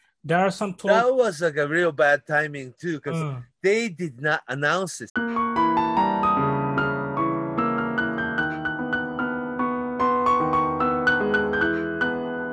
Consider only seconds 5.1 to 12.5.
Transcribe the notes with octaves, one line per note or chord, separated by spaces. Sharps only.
A#3 F#6
C#6
E3 B5
A5
G3 A#5
D#6
C#3
C#3 F6
E3 C#6
A#3 E6
F6
E3 F#6
G6
D#3 F#6
F#6
B3
F#6
B3 F6
B3 C#6
B3 C6
C#6
D#3
C#6
B3 E6
F#6
G#3
F#6
G6
E3 F#6
B3 F#6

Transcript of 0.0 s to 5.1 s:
There are some talk. that was like a real bad timing too because Uh, they did not announce it.